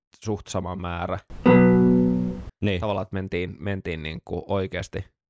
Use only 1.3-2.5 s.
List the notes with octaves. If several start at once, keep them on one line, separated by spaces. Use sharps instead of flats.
B2 F#3 B3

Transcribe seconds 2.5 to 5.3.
Niin, Tavallaan, että mentiin, mentiin niin kuin oikeasti